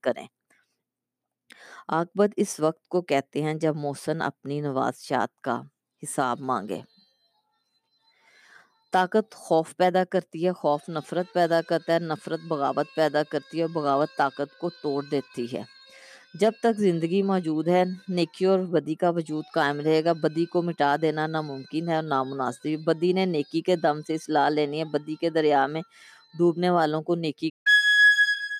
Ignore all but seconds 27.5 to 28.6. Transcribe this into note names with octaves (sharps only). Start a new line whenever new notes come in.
G#6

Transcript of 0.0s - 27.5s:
کریں۔ آکبت اس وقت کو کہتے ہیں جب موسن اپنی نوازشات کا حساب مانگے۔ طاقت خوف پیدا کرتی ہے، خوف نفرت پیدا کرتا ہے، نفرت بغاوت پیدا کرتی ہے اور بغاوت طاقت کو توڑ دیتی ہے۔ جب تک زندگی موجود ہے، نیکی اور بدی کا وجود قائم رہے گا۔ بدی کو مٹا دینا ناممکن ہے اور نامناسب بدی نے نیکی کے دم سے اصلاح لینی ہے۔ بدی کے دریا میں ڈوبنے والوں کو نیکی